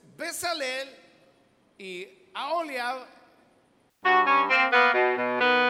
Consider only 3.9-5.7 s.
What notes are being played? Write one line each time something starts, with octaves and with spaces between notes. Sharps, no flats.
G2 F#4
G2 C#4
A#3 C4
A#3 B3
B2
B2
D#3 B3